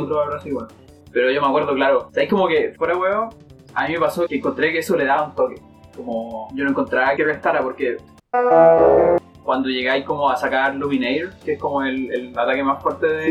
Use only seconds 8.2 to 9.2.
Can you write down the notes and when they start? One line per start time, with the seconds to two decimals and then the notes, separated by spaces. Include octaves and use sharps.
8.34 B3
8.51 E3
8.77 C#2
8.98 F3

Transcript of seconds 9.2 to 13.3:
cuando llegáis como a sacar Luminator, que es como el, el ataque más fuerte de,